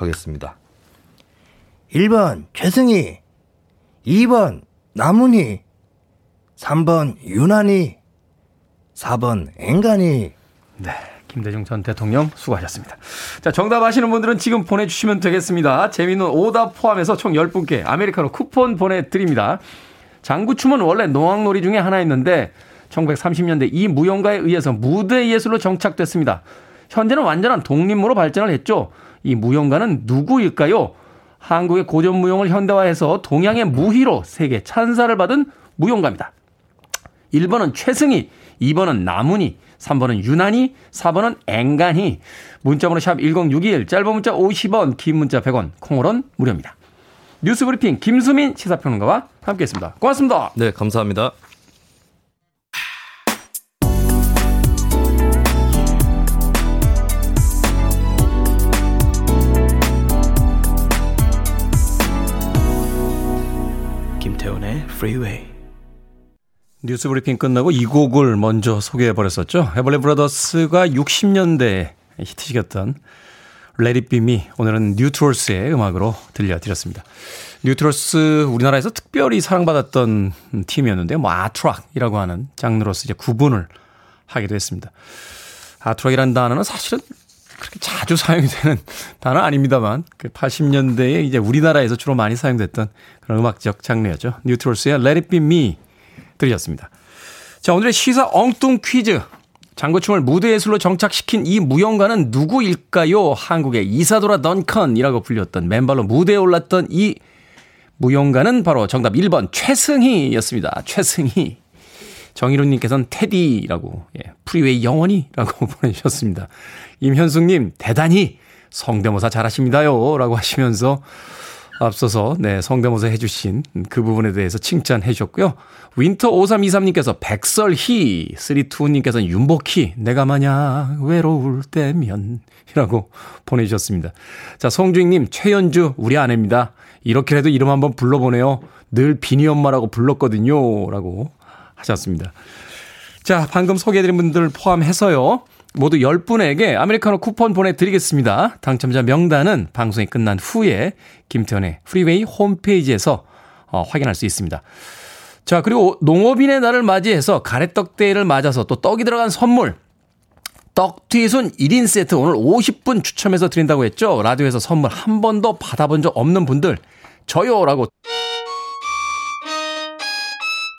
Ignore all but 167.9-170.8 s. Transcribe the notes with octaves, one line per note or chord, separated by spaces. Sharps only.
A#4 F#5
C#6
C#6 D6
D#4 D#5
G#5
E6